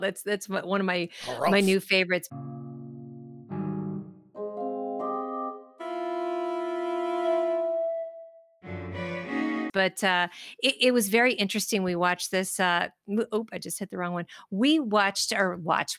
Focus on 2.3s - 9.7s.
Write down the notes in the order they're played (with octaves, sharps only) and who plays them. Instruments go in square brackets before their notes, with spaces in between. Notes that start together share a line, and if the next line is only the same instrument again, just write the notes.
[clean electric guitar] A#2 C#3
C2 G#2 D#3 F#3 G3 G#5
[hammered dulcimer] G#3 C5 D#5
C4 F5
G4 D#5 C6
[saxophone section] B3 E4 F4
[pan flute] E5
[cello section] F#2 D3 F3 F#3
F3 B4 C#5 D5
A#3 C#4 D#4 F#4 G#4